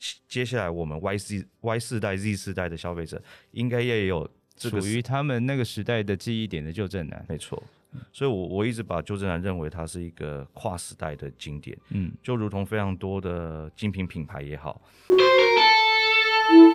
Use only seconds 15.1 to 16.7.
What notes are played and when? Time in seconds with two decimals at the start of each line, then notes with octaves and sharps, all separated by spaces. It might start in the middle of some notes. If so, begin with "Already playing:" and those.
Already playing: F#4
15.20 C5
15.39 A#4
15.58 A4
16.50 E4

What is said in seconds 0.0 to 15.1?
接下来我们 Y 四 Y 四代 Z 四代的消费者应该也有属于他们那个时代的记忆点的旧正南，没错，所以我我一直把旧振南认为它是一个跨时代的经典，嗯，就如同非常多的精品品牌也好，